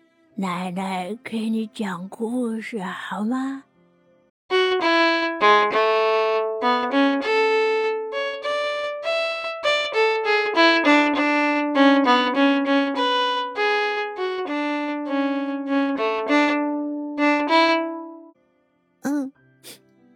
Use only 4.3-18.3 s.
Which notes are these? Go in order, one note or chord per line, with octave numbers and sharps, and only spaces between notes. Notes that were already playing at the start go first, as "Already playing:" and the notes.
F#4
E4
G#3
A3
B3
C#4
A4
C#5
D5
E5
D5
A4
G#4
E4
D4
D4
C#4
B3
C#4
C#4
B4
G#4
F#4
D4
C#4
C#4
A3
D4
D4
E4